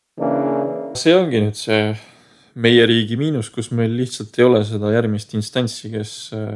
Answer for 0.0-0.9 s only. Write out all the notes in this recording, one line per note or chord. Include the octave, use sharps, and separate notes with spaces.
C#3 E3 A#3 D4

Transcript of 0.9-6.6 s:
see ongi nüüd see meie riigi miinus, kus meil lihtsalt ei ole seda järgmist instantsi, kes äh,